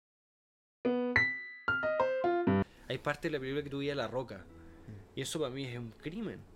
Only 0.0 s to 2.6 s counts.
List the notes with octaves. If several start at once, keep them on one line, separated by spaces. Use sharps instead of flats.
B3
B6
F6
D#5
C5
F4
G2